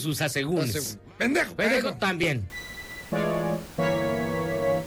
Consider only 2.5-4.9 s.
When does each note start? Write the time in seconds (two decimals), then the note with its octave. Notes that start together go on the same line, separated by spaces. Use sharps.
2.52 B6
3.12 E3 G#3 A3 F4 C#5 D5
3.77 G1 E3 A#3 C#5 B6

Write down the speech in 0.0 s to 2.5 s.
sus asegúnes. Pendejo. Pendejo pendejo. también.